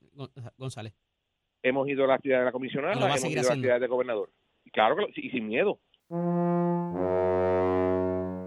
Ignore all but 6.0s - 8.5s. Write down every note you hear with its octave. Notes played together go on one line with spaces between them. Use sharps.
F3
F#2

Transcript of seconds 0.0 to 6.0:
Gon- González. Hemos ido a la actividad de la comisionada, hemos ido a la haciendo. actividad del gobernador. Y claro que lo- y sin miedo,